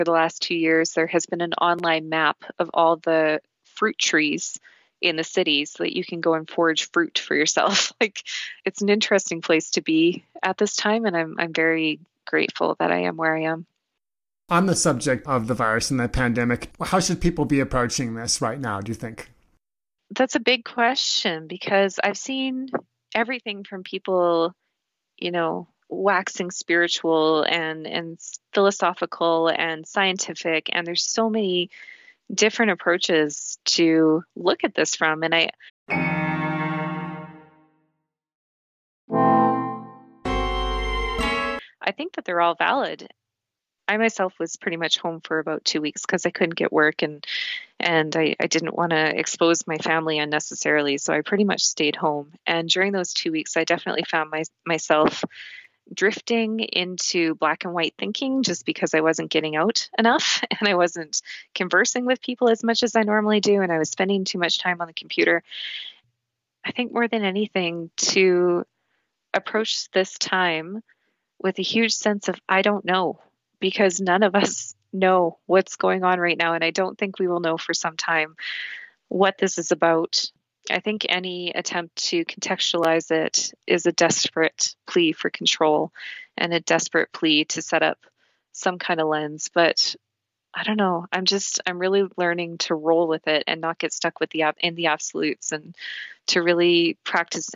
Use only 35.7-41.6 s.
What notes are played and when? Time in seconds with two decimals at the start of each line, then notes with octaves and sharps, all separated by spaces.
35.90 F2 D#3 C#7 D#7
39.11 B2 E3 A3 C4
40.25 G1 C4 F#4 A4 A#4 C6
41.18 B3 C#4 C#5 E5